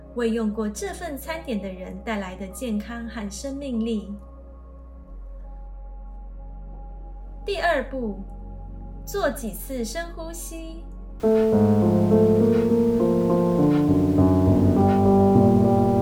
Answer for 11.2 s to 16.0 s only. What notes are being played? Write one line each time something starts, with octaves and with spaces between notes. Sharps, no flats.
A3
G#2
F3
A3
A#3
A#3
F3
F3
D3
F#2
F#2
G1
G3
G3
A#2
G3